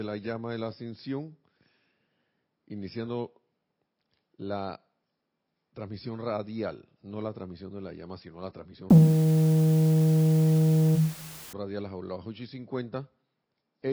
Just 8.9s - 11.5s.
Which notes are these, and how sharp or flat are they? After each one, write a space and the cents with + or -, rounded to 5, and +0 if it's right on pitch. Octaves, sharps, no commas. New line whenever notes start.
D#3 +25